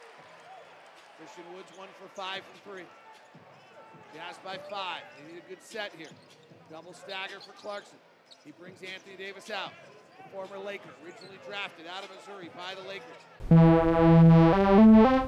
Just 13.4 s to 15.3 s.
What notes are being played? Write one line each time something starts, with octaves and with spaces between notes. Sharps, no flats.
E3
G3
A3
C4